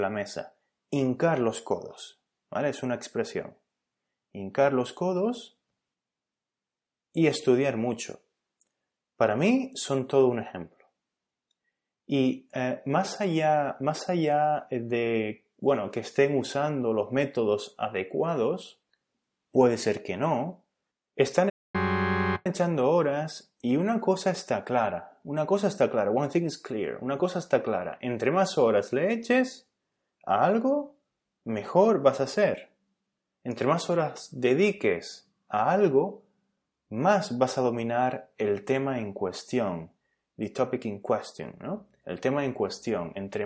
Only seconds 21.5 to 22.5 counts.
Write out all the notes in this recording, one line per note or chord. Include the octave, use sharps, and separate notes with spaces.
F#2 F#3 G3 G#4 C6